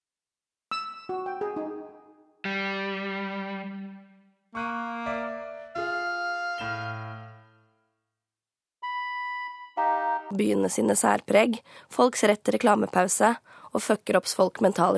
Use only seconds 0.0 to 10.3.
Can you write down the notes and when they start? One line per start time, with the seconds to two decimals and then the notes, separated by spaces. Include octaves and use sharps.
0.71 E6
1.09 F#4
1.26 G5
1.41 G#4
1.56 D#4
2.45 G3
4.55 A#3 C#6 F#6 D#7
5.06 D5 E5
5.76 F4 G#4 F5
6.58 A2 E7 G7
8.83 B5
9.77 D#4 G4 F5 A#5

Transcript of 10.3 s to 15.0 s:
byene sine særpreg, folks rett til reklamepause og fucker opp folk mental